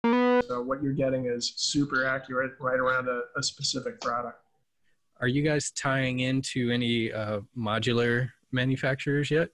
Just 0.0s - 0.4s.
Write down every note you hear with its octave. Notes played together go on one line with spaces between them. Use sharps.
A#3
B3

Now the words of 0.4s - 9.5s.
So what you're getting is super accurate right around a, a specific product. Are you guys tying into any uh, modular manufacturers yet?